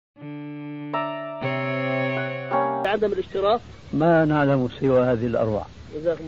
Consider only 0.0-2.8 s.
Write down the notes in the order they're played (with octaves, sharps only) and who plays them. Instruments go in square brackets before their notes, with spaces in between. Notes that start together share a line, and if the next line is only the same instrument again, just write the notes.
[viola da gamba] D3
[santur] D5 E5 A#5
[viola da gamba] C3 C4 C#5
[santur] F#5
G3 A#3 C#4